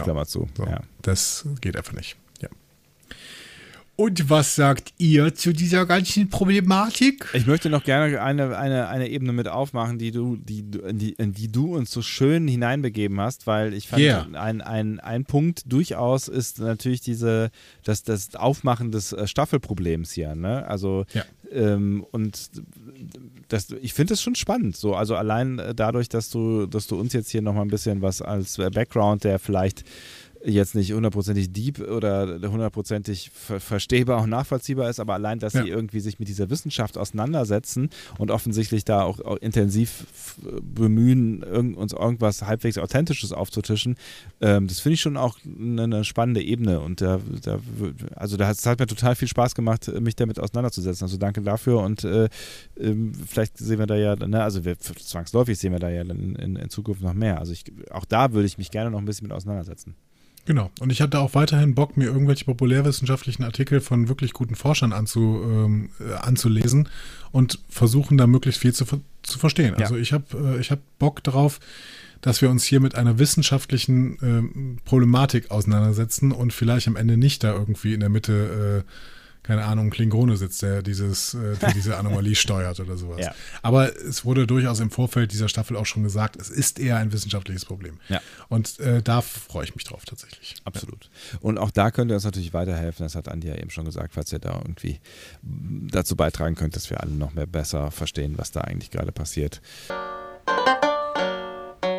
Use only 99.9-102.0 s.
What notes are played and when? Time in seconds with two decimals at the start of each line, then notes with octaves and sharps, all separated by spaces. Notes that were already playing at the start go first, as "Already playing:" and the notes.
Already playing: F#3 A#3 D4
100.48 F#3 A#3 D4 C5
100.58 B4
100.66 C4 C5
100.82 D4 D5
101.15 F#3 A#3 D4
101.83 F#3